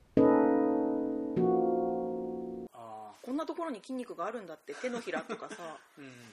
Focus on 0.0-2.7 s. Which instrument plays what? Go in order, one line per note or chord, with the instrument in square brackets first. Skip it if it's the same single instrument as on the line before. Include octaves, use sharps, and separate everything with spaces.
[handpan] A#3 C#4 D#4 A4 B4 D#5
F3 A#3 F#4